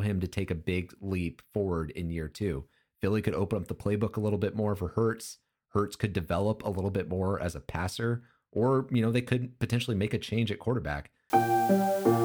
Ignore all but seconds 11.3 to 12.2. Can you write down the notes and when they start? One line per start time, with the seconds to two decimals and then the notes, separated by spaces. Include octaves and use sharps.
11.33 A#2 G5
11.69 G3
12.05 A#2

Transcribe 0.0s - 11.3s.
him to take a big leap forward in year two. Philly could open up the playbook a little bit more for Hurts. Hurts could develop a little bit more as a passer, or, you know, they could potentially make a change at quarterback.